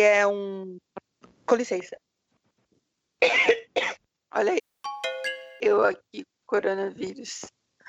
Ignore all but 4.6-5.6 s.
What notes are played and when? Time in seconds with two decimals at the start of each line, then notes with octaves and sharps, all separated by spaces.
4.84 G#5 C#6
5.04 C5 E5 C7 D#7 G7
5.24 G#6 C7 F7 F#7